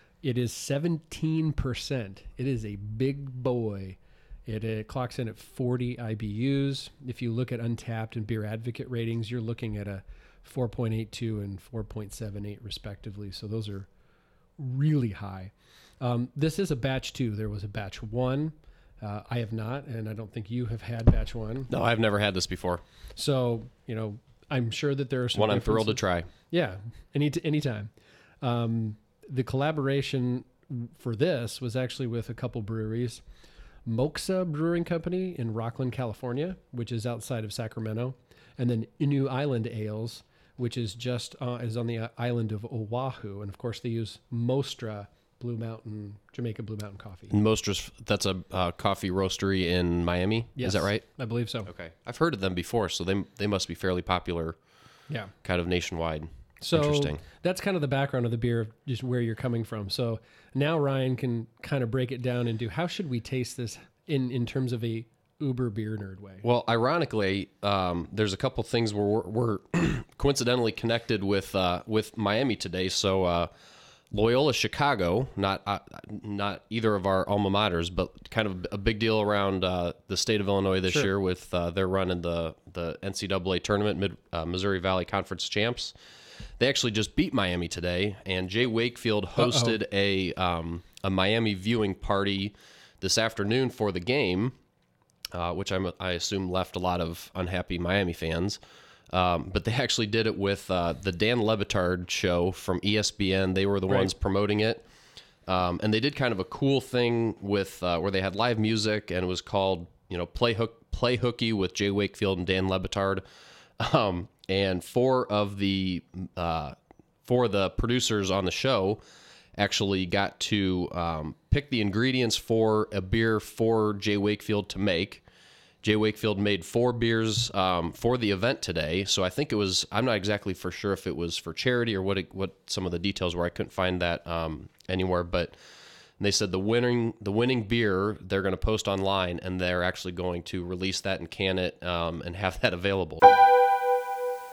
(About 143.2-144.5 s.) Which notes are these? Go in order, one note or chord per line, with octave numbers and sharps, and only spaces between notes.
B4 G5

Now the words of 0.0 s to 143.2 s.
It is 17%. It is a big boy. It, uh clocks in at 40 IBUs. If you look at Untappd and Beer Advocate ratings, you're looking at a 4.82 and 4.78 respectively. So those are really high. Um, this is a batch two. There was a batch one. Uh, I have not, and I don't think you have had batch one. No, I've never had this before. So you know, I'm sure that there are some One I'm thrilled to try. Yeah, any anytime. Um, the collaboration for this was actually with a couple breweries, Moksa Brewing Company in Rocklin, California, which is outside of Sacramento, and then Inu Island Ales, which is just uh, is on the island of Oahu, and of course they use Mostra Blue Mountain Jamaica Blue Mountain coffee. Mostras, that's a uh, coffee roastery in Miami. Yes, Is that right? I believe so. Okay. I've heard of them before, so they they must be fairly popular, Yeah. kind of nationwide. So Interesting. that's kind of the background of the beer, just where you're coming from. So now Ryan can kind of break it down into how should we taste this in in terms of a uber beer nerd way. Well, ironically, um, there's a couple things where we're, we're coincidentally connected with uh, with Miami today. So uh, Loyola Chicago, not uh, not either of our alma maters, but kind of a big deal around uh, the state of Illinois this Sure. year with uh, their run in the the NCAA tournament, Mid uh, Missouri Valley Conference champs. They actually just beat Miami today, and Jay Wakefield hosted a um, a Miami viewing party this afternoon for the game, uh, which I'm, I assume left a lot of unhappy Miami fans. Um, but they actually did it with uh, the Dan Le Batard show from ESPN. They were the Right. ones promoting it. Um, and they did kind of a cool thing with uh, where they had live music and it was called you know play hook play hooky with Jay Wakefield and Dan Le Batard. Um, and four of the uh, four of the producers on the show actually got to um, pick the ingredients for a beer for Jay Wakefield to make. Jay Wakefield made four beers um, for the event today, so I think it was. I'm not exactly for sure if it was for charity or what. It, what some of the details were. I couldn't find that um, anywhere, but they said the winning the winning beer they're going to post online, and they're actually going to release that and can it um, and have that available.